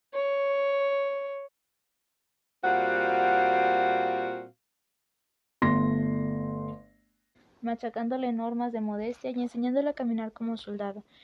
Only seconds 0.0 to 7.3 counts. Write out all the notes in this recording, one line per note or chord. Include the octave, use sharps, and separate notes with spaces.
C#5
A#2 G3 C4 F#4 F5 F#5
G1 A3 C6 A#6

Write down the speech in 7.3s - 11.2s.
machacándole normas de modestia y enseñándola a caminar como soldado,